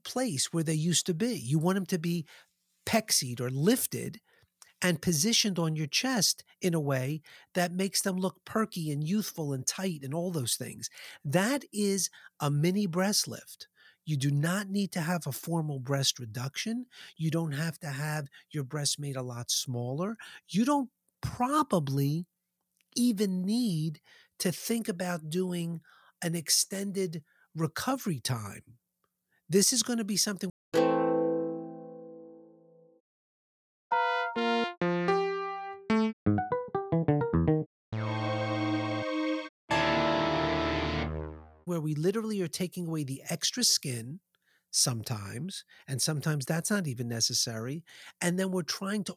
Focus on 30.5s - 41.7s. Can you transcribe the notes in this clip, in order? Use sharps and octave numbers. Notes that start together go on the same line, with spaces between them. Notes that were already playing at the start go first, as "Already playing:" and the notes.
E3 A3 C4
B4 F5 A#5
A#3 F4 A#4
F3
G4
A3
G#2
F#5
B4
G4
E3
D3
A#4
E2
D#3
A2 D#4 C5 C#6
D#2 A#2 D3 E4 D5 A5 G#6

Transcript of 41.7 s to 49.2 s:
where we literally are taking away the extra skin sometimes, and sometimes that's not even necessary. And then we're trying to